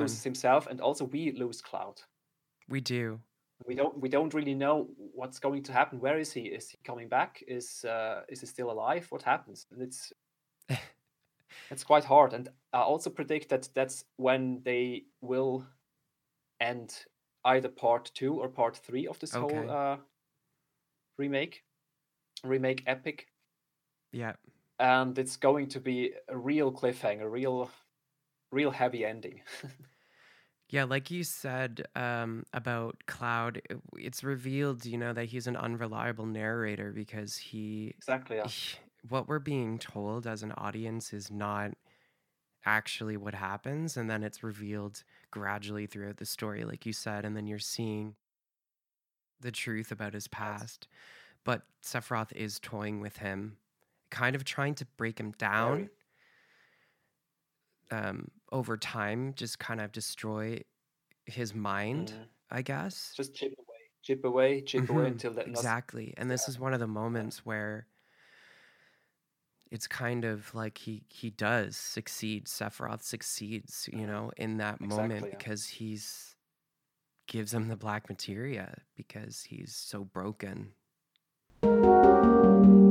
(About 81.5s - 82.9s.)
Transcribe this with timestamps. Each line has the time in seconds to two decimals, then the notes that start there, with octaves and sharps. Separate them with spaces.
81.63 G#3 A#4
81.83 C4 F#4
82.03 C#4 G4
82.23 A#3
82.44 G3
82.64 G3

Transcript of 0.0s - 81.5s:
loses himself and also we lose cloud We do. We don't we don't really know what's going to happen. Where is he? Is he coming back? Is uh, is he still alive? What happens? And it's it's quite hard. And i also predict that that's when they will end either part two or part three of this Okay. whole uh, remake remake epic. Yeah. and it's going to be a real cliffhanger real real heavy ending Yeah, like you said um, about Cloud, it's revealed, you know, that he's an unreliable narrator because he, exactly yeah. he- what we're being told as an audience is not actually what happens. And then it's revealed gradually throughout the story, like you said. And then you're seeing the truth about his past. But Sephiroth is toying with him, kind of trying to break him down Very. Um, over time, just kind of destroy his mind, Mhm. I guess. just chip away chip away chip away Mhm, until that nothing exactly. And this yeah. is one of the moments where it's kind of like he he does succeed. Sephiroth succeeds, you Mhm. know, in that Exactly, moment yeah. because he's gives him the black materia because he's so broken.